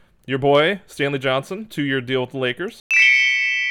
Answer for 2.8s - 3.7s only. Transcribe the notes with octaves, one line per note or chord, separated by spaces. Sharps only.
B6 C#7 D7 E7 G7